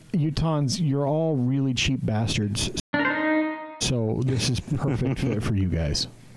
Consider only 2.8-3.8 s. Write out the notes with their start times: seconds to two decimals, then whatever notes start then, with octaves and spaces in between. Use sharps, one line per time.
2.94 D4
2.99 A#4
3.05 C5
3.10 D#4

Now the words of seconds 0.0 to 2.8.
Utahns, you're all really cheap bastards.